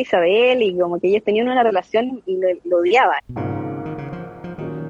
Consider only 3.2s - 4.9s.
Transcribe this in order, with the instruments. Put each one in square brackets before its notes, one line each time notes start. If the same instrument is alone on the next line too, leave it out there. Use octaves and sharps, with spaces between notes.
[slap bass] B2
[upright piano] G#1 G#2 F3 A#3 [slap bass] C#3
[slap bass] D#3
C#3
F3
F3
[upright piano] A#2 F#3 C#4 F#4 [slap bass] D#3